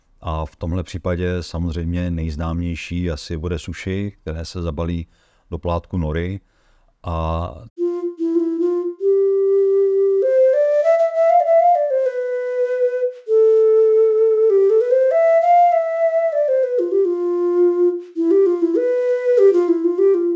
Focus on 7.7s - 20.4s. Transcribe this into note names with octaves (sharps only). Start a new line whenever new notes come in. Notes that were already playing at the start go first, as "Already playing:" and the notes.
F4
E4
F4
E4
F4
G4
C5
D5
E5
E5
E5
F5
D5
E5
F5
D5
C5
B4
A4
G4
A4
B4
C5
E5
F5
E5
D5
C5
B4
F4
G4
F4
E4
G4
F4
E4
B4
G4
F4
E4
F4
G4
F4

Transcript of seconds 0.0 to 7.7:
A v tomhle případě samozřejmě nejznámější asi bude sushi, které se zabalí do plátku nory. A